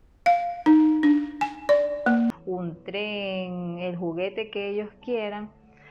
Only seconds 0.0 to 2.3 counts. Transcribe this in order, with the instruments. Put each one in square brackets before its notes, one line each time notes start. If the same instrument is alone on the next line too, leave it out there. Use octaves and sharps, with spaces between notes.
[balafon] F5
D#4
D4
G#5
D5
A#3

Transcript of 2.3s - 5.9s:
un tren, el juguete que ellos quieran,